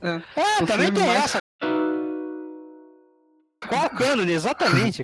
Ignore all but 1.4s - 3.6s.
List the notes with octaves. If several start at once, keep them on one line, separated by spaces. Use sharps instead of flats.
D#4 F#4 B4 D5 E5 F5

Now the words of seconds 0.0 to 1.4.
É. É, também tem mais- essa.